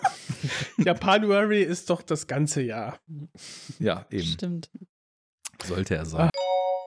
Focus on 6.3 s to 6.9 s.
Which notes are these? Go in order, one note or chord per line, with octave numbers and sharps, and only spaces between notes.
C#5 F#5 A#5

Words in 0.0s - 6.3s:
Japanuary ist doch das ganze Jahr. Ja, eben. Stimmt. Sollte er sein.